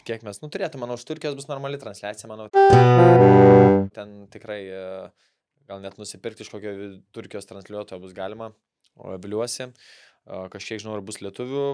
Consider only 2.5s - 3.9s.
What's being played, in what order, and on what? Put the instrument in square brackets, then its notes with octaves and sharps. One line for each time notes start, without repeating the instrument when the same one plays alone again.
[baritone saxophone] G4
[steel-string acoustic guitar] B2 B3
[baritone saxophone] F3
G2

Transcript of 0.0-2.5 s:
Kiek mes, nu, turėtų, manau, iš Turkijos bus normali transliacija, manau,